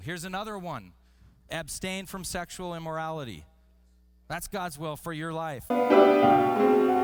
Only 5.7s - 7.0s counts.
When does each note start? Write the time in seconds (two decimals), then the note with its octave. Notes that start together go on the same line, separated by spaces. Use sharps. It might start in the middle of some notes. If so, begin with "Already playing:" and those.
Already playing: B3 D4 B4 F5
5.90 D4 G4 B4 E5
6.22 B2 F5 G5
6.56 G#3 C4
6.88 F#5